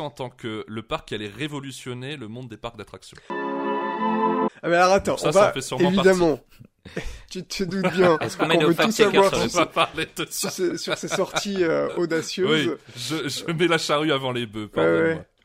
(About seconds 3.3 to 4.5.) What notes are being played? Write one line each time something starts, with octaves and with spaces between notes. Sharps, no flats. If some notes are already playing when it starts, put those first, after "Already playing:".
Already playing: F3 G#3 C#4 A5 B5
A5 B5
F3 A3 C4